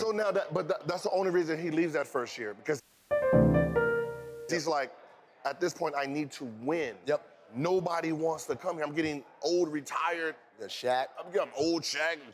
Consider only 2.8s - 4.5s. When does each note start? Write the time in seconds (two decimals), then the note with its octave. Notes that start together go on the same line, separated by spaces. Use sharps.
3.11 D5
3.22 C5
3.33 D2 C3 E3 D5
3.54 D5
3.76 A#4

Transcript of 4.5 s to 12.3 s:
he's like, at this point, I need to win. Yep. Nobody wants to come here. I'm getting old, retired. The Shaq. I'm getting old Shaq,